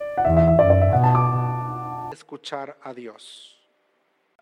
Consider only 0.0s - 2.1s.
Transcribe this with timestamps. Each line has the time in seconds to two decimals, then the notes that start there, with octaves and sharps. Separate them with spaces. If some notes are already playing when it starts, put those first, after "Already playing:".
Already playing: D5
0.18 F#5
0.25 E2 E5
0.37 E5
0.47 E5
0.59 F#2 D5
0.70 D5
0.81 E5
0.91 B2 F#5
1.04 A5
1.15 D6